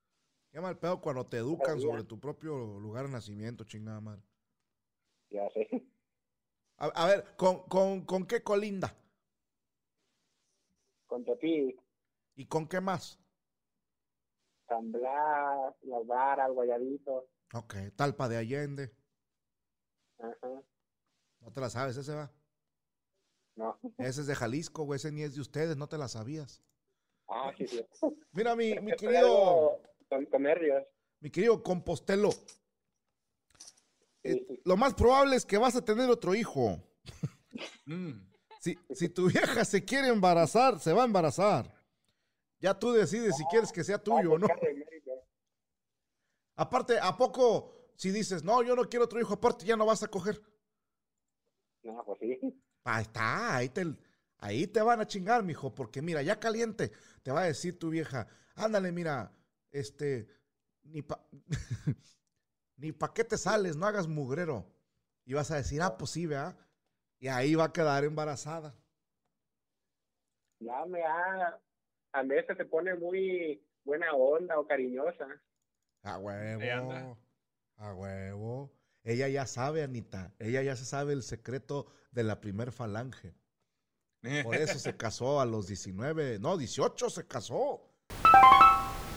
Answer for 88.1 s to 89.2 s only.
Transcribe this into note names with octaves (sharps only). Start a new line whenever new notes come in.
E6
G5
C6
C#6
E6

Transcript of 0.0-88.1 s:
Llama el pedo cuando te educan sobre tu propio lugar de nacimiento, chingada madre. Ya sé. A, a ver, ¿con, con, con qué colinda? Con Tepic, ¿Y con qué más? San Blas, Las Varas, Guayabito. Ok, Talpa de Allende. Ajá. No No te la sabes, ese va. No. Ese es de Jalisco, güey. Ese ni es de ustedes, no te la sabías. Ah, sí, sí. Mira, mi, mi querido, Con, mi querido Compostelo. Eh, lo más probable es que vas a tener otro hijo. Mm. Si, si tu vieja se quiere embarazar, se va a embarazar. Ya tú decides si quieres que sea tuyo o no. Carlos Mérida. Aparte, ¿a poco si dices, no, yo no quiero otro hijo, aparte ya no vas a coger? No, pues sí. Ahí está, ahí te, ahí te van a chingar, mijo, porque mira, ya caliente, te va a decir tu vieja, ándale, mira, este, ni pa, ni pa' qué te sales, no hagas mugrero. Y vas a decir, ah, pues sí, ¿verdad? Y ahí va a quedar embarazada. Ya me ha. A veces se pone muy buena onda o cariñosa. A huevo, a huevo. Ella ya sabe, Anita, ella ya se sabe el secreto de la primer falange. Por eso se casó a los 19, no, 18 se casó.